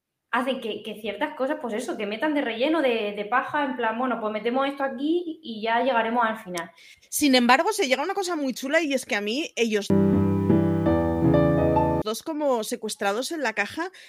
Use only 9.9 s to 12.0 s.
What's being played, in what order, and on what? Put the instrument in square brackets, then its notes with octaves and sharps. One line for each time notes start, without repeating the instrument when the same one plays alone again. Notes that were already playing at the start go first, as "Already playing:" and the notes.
Already playing: [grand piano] G2 E3 G3
G2
E3 G3
E2 D5
C#3 E3
D5
E2 D#5
A5